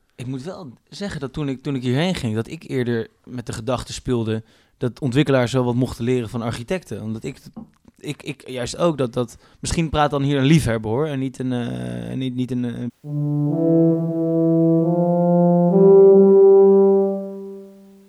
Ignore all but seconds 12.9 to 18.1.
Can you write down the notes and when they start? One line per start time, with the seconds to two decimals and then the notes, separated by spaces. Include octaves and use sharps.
13.05 D3
13.49 E3
13.94 E3
14.82 F3
15.71 G3
16.15 G3